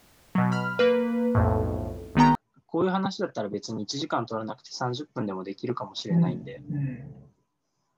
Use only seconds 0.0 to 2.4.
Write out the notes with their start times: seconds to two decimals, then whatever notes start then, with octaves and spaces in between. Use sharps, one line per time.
0.35 B2 F#3
0.52 B5 F6
0.79 A#3 B4
1.35 B1 F2 A2
2.15 G#1 D#3 B3 G5 A#5